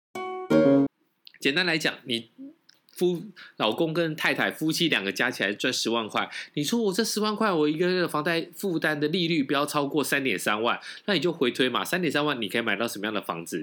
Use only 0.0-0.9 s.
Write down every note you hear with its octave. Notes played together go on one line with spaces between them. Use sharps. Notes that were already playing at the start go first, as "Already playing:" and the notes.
F#4
D#2 A#4 C5 C#5
C#3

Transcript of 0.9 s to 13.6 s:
简单来讲，你。夫老公跟太太夫妻两个加起来赚十万块，你说我这十万块，我一个月的房贷负担的利率不要超过三点三万，那你就回推嘛，三点三万你可以买到什么样的房子？